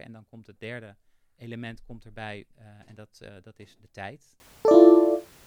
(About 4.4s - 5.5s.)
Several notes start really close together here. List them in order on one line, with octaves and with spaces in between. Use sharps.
A4 D5 E4 F4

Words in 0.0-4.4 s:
En dan komt het derde element komt erbij eh, en dat, eh, dat is de tijd.